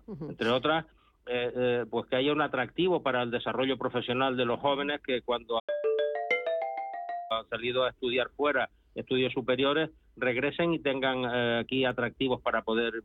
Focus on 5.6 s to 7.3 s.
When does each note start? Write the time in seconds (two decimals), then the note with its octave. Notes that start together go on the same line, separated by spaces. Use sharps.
5.69 D5
5.84 A4
5.99 D5
6.15 F5
6.31 B4 C7
6.47 E5
6.62 G5
6.78 G5
6.94 F5
7.09 F5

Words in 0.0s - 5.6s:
Entre otras eh, pues que haya un atractivo para el desarrollo profesional de los jóvenes que cuando